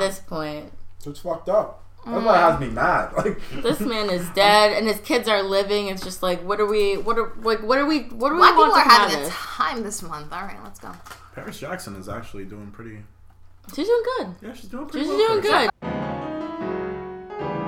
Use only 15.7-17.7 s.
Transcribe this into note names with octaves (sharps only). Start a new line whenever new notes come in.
D#2 C#3 F3 G#3 B3
C#4
D#4
E4
C#2 C#3 F#3 F#4
G#4
D2 C#3 E3 G3 G4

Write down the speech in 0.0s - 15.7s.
this point, it's fucked up. That's why it has me mad. Like, this man is dead, and his kids are living. It's just like, what are we? What are like? What are we? What do we Black people want to are having a time this month. All right, let's go. Paris Jackson is actually doing pretty. She's doing good. Yeah, she's doing pretty. Good. She's well doing for good.